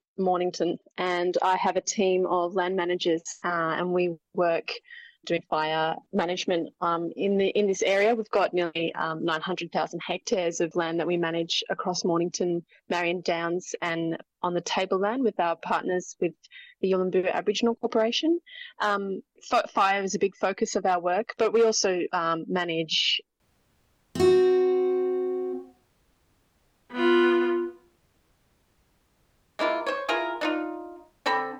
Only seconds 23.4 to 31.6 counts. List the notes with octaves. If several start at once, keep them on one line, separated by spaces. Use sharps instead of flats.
C4 F#4
B3 F4
G#3 A#3 E4 F4
C5 C#5
E4 F4 G#4 A#4
D4 D#4 F4
D3 C4 A4 B5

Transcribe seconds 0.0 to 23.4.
Mornington, and I have a team of land managers, uh, and we work doing fire management um, in the in this area. We've got nearly um, 900,000 hectares of land that we manage across Mornington, Marion Downs, and on the tableland with our partners with the Yulamburu Aboriginal Corporation. Um, fire is a big focus of our work, but we also um, manage